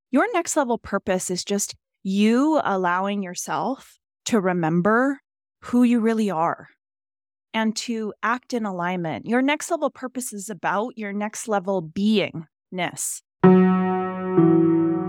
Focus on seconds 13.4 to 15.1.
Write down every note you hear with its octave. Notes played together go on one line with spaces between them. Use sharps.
F#3
E3